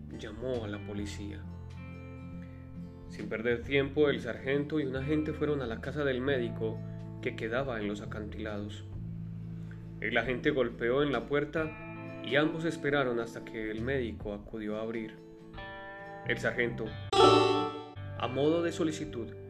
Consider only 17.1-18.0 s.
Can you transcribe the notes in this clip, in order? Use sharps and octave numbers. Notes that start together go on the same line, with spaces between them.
D4 F#4 G4 A4